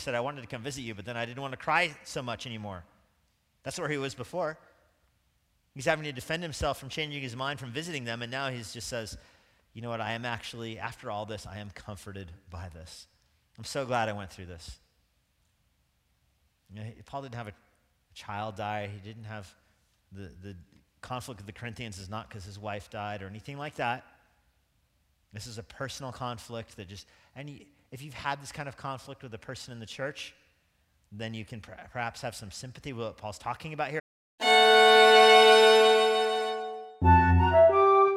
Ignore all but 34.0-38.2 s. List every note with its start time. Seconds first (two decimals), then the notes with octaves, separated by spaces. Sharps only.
34.42 A3 F#5
37.02 F2 F#4 A5
37.38 F#4 A#5
37.52 C#5 E5
37.69 G4 G5 D6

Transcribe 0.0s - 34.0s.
said, I wanted to come visit you, but then I didn't want to cry so much anymore. That's where he was before. He's having to defend himself from changing his mind from visiting them, and now he just says, You know what? I am actually, after all this, I am comforted by this. I'm so glad I went through this. You know, Paul didn't have a child die, he didn't have the, the conflict of the Corinthians, is not because his wife died or anything like that. This is a personal conflict that just, and if you've had this kind of conflict with a person in the church, then you can perhaps have some sympathy with what Paul's talking about here.